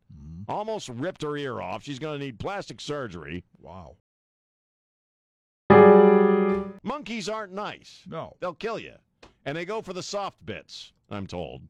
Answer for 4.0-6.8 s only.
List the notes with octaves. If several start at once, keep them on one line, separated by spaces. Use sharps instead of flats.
F#3 G3 G#4 D5